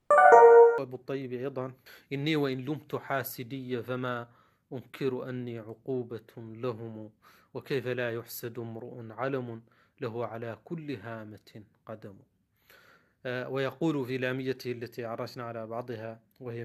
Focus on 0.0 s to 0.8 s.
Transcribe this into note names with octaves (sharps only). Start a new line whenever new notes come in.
D5
F#5
F5
A#4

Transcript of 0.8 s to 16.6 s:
أبو الطيب أيضا إني وإن لمت حاسدي فما أنكر أني عقوبة لهم وكيف لا يحسد امرؤ علم له على كل هامة قدم. ويقول في لاميته التي عرجنا على بعضها وهي